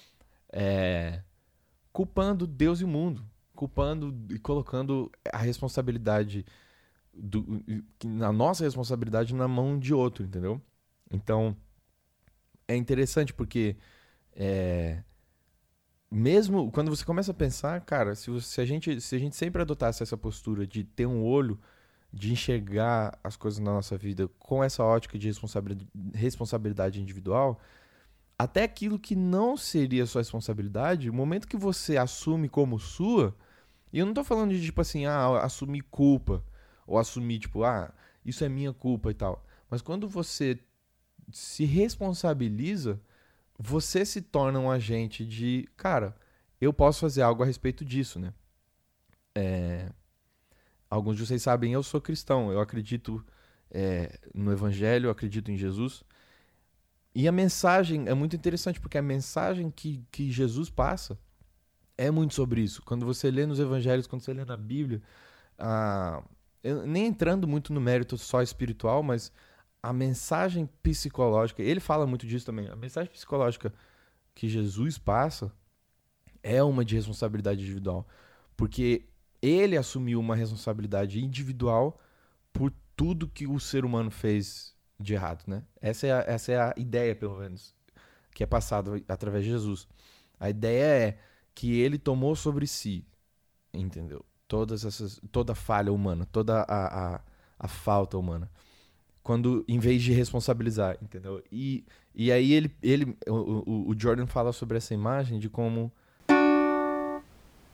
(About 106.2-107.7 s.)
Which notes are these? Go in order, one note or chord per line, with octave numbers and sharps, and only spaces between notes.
D4 F#4